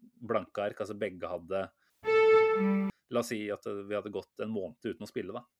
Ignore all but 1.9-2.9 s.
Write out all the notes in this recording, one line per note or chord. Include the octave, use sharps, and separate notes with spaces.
A4
G3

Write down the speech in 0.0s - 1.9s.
blanke ark, altså begge hadde